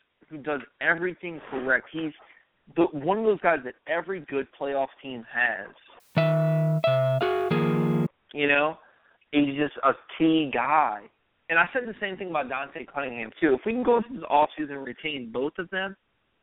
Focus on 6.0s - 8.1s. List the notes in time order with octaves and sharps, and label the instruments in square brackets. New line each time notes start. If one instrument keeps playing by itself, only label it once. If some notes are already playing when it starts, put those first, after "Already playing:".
[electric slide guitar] D#3 E5
C3 E5
F#4 G#4 F5
D#3 F3 A#3 G#4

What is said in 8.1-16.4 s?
You know, he's just a key guy. And I said the same thing about Dante Cunningham too. If we can go through the offseason and retain both of them,